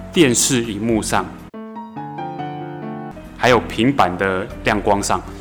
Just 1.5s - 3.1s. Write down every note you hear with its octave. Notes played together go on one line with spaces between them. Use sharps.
A3
A3 A#5
D3 G#5
F3 G5
D3 F#5
F3
A3